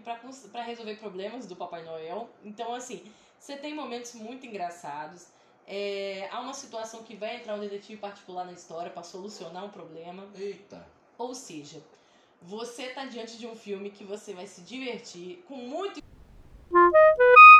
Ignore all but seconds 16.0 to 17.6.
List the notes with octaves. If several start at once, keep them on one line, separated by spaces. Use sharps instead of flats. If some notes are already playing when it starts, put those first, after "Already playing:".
F4
D#5
B4
D#6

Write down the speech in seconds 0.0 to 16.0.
pra resolver problemas do Papai Noel. Então, assim, você tem momentos muito engraçados. É, há uma situação que vai entrar um detetive particular na história pra solucionar um problema. Eita. Ou seja, você tá diante de um filme que você vai se divertir com muito